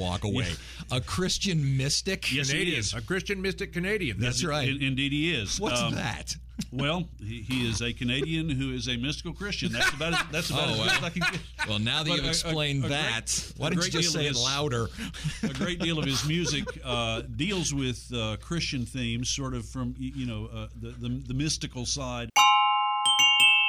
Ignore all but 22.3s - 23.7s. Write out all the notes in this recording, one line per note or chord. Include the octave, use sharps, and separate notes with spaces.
G#5 C6 E6 C#7 F7
G7
C#7 F7
E7 G7